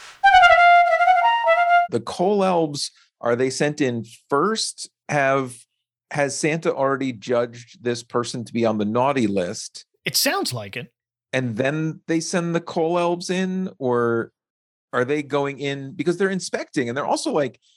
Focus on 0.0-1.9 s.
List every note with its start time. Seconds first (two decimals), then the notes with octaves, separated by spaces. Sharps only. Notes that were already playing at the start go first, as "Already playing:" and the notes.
0.23 G5
0.32 F#5
0.41 F5
0.49 E5
0.57 F5
0.85 F5
0.90 E5
0.98 F5
1.06 F#5
1.15 F5
1.23 A#5
1.45 E5
1.56 F5
1.67 F5